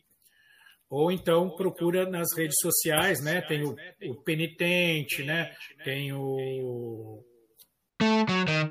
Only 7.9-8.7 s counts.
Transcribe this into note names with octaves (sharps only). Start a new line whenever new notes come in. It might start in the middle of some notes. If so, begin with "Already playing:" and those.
A3
F#3
D#3